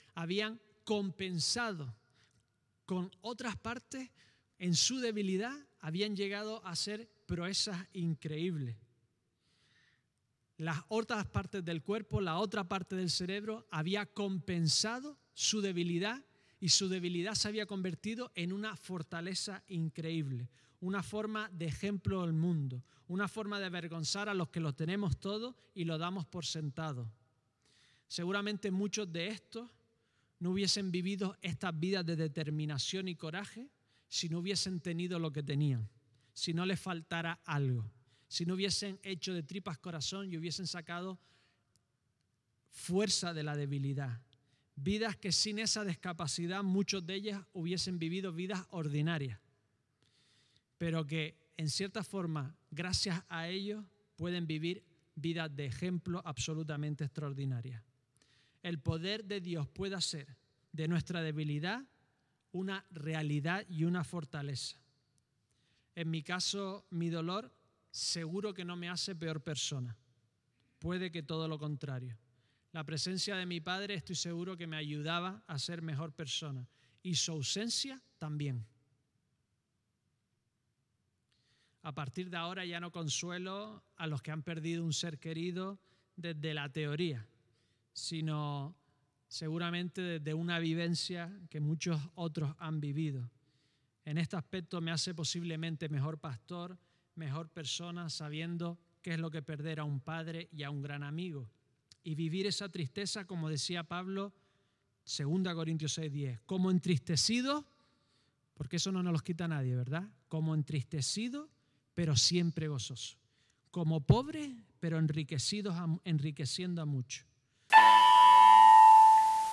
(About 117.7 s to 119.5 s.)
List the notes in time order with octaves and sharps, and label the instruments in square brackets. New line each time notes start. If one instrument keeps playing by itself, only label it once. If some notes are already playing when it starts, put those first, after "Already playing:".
[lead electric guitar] A5 B5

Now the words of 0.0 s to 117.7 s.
habían compensado con otras partes en su debilidad, habían llegado a ser proezas increíbles las otras partes del cuerpo, la otra parte del cerebro, había compensado su debilidad y su debilidad se había convertido en una fortaleza increíble, una forma de ejemplo del mundo, una forma de avergonzar a los que lo tenemos todo y lo damos por sentado. Seguramente muchos de estos no hubiesen vivido estas vidas de determinación y coraje si no hubiesen tenido lo que tenían, si no les faltara algo, si no hubiesen hecho de tripas corazón y hubiesen sacado fuerza de la debilidad. Vidas que sin esa discapacidad muchos de ellas hubiesen vivido vidas ordinarias, pero que en cierta forma, gracias a ellos, pueden vivir vidas de ejemplo absolutamente extraordinarias. El poder de Dios puede hacer de nuestra debilidad una realidad y una fortaleza. En mi caso, mi dolor seguro que no me hace peor persona. Puede que todo lo contrario. La presencia de mi padre estoy seguro que me ayudaba a ser mejor persona y su ausencia también. A partir de ahora ya no consuelo a los que han perdido un ser querido desde la teoría, sino seguramente desde una vivencia que muchos otros han vivido. En este aspecto me hace posiblemente mejor pastor, mejor persona, sabiendo qué es lo que perder a un padre y a un gran amigo. Y vivir esa tristeza, como decía Pablo, 2 Corintios 6:10, como entristecido, porque eso no nos lo quita nadie, ¿verdad? Como entristecido, pero siempre gozoso. Como pobre, pero enriquecido, enriqueciendo a muchos